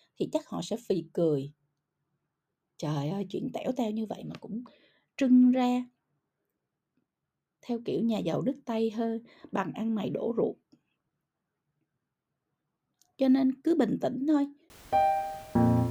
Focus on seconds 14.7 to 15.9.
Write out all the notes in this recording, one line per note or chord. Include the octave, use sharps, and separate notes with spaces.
D#5 G5
F2 A#2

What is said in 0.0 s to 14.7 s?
thì chắc họ sẽ phì cười. Trời ơi, chuyện tẻo teo như vậy mà cũng trưng ra theo kiểu nhà giàu đức tây hơi bằng ăn mày đổ ruột. Cho nên cứ bình tĩnh thôi,